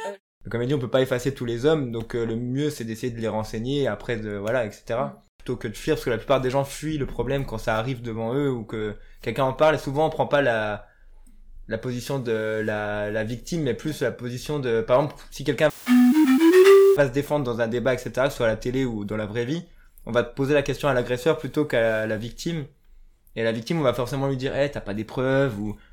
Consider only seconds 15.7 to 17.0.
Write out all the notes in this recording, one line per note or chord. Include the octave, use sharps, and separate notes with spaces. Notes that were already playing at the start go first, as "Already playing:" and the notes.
B3
D#4
C4
E4
F#4
G4